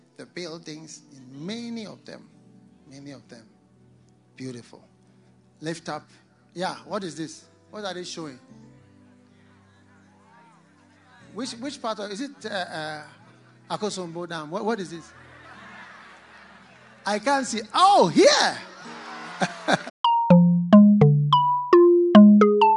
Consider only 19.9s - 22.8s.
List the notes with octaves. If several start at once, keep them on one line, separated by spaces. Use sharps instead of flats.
A#5
F3
G#3
D3
B5
F4
G#3
G#4
A5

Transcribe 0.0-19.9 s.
the buildings, in many of them. Many of them. Beautiful. Lift up. Yeah, what is this? What are they showing? Which which part of is it uh, uh, Akosombo Dam? What, what is this? I can't see. Oh, here!